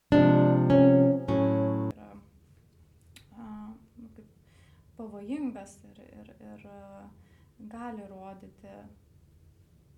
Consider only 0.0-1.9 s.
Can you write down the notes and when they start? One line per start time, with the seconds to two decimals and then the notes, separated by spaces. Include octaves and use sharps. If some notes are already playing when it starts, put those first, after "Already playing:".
0.12 C3 F3 G#3 D4
0.70 C#4
1.28 A2 F#3 C#4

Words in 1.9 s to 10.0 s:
yra a, nu, kaip pavojingas ir, ir, ir gali rodyti